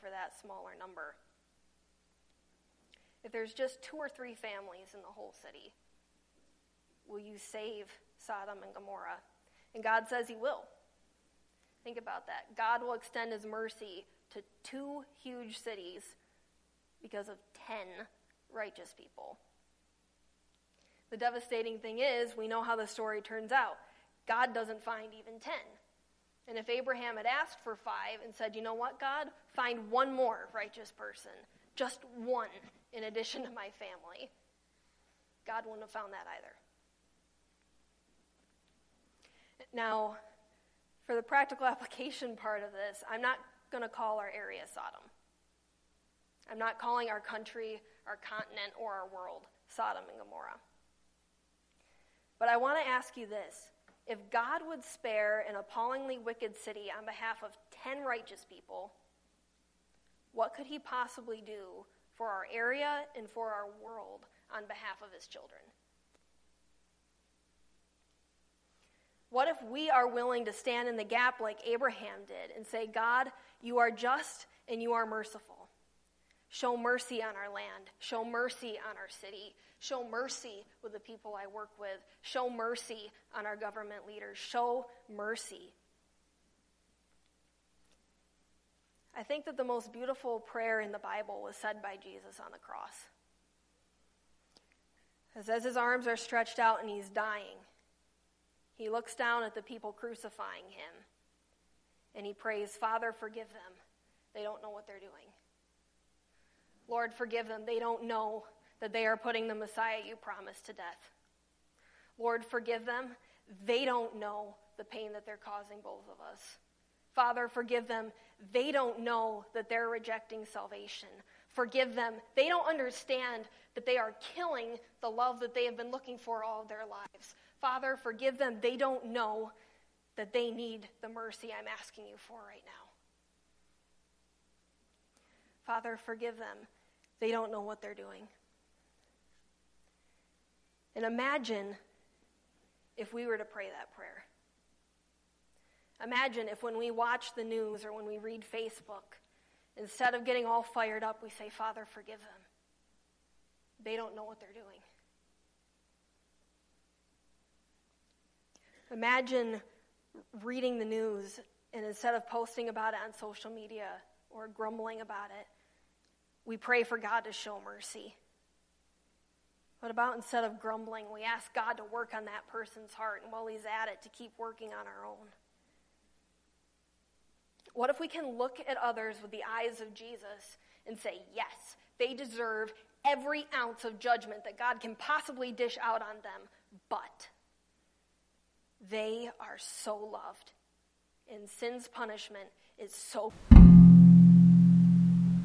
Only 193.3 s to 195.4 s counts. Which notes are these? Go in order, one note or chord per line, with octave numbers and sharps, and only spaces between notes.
C3 F3